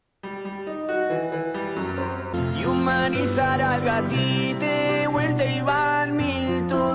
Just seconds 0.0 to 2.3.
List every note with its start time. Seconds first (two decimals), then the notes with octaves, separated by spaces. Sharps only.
0.23 G3
0.45 G3
0.67 D#4
0.89 F#4
1.10 E3
1.32 E3
1.54 G3
1.76 F#2
1.98 C4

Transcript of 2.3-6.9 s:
Y humanizar al gatite, vuelta y van